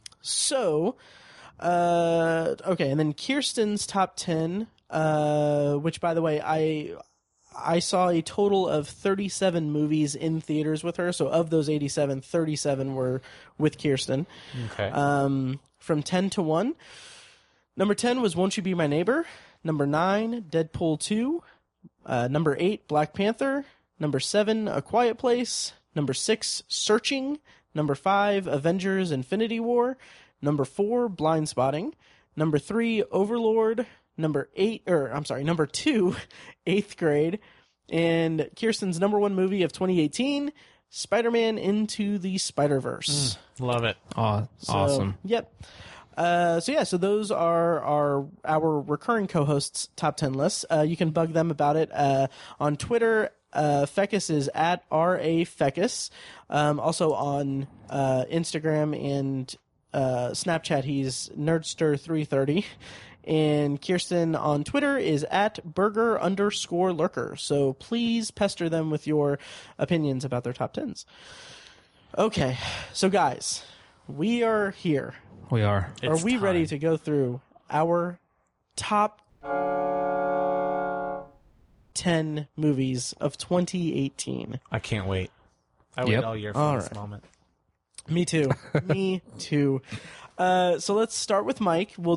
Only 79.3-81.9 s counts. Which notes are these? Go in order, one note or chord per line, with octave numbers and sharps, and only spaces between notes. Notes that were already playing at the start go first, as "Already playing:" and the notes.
D3 F#3 C#4 F5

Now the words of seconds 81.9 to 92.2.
10 movies of 2018? I can't wait. I wait Yep. all year for All this right. moment. Me too. Me too. Uh, so let's start with Mike. We'll